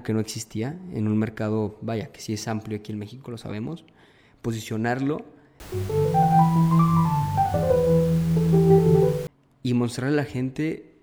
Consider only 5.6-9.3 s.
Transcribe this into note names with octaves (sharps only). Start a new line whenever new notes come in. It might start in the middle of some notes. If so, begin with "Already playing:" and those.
G2 F#4
D3 A4
E3 B4
G5
E3 F#5
G5
E3 B5
E3
E3 C6
D6
F#2 C6
B5
D3 A5
G2
E2 G5
F#5
E2 D5
C5
E3 B4
E3
E2
E2
E3 A4
E3 G4
F#2 G4
A4
D3 F#4
G4
B4